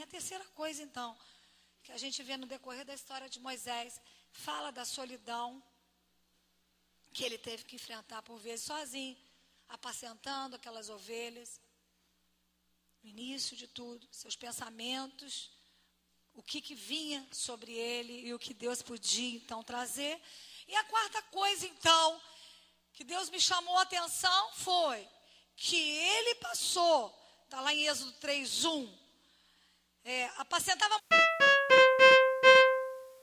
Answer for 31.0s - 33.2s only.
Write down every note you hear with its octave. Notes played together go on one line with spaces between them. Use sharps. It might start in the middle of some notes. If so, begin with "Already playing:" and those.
E5
C#5
C5
C5
C5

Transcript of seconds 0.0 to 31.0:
E a terceira coisa, então, que a gente vê no decorrer da história de Moisés, fala da solidão que ele teve que enfrentar por vezes sozinho, apacentando aquelas ovelhas. No início de tudo, seus pensamentos, o que, que vinha sobre ele e o que Deus podia então trazer. E a quarta coisa, então, que Deus me chamou a atenção foi que ele passou Está lá em Êxodo 3, 1. É, apacentava